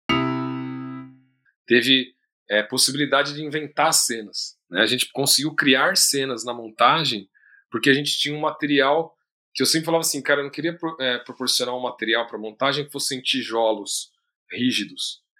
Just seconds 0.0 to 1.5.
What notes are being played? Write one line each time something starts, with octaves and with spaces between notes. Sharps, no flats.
C3 E4 D#6 C#7 F7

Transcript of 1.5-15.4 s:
teve é, possibilidade de inventar cenas. Né? A gente conseguiu criar cenas na montagem porque a gente tinha um material que eu sempre falava assim, cara, eu não queria é, proporcionar um material para montagem que fossem tijolos rígidos.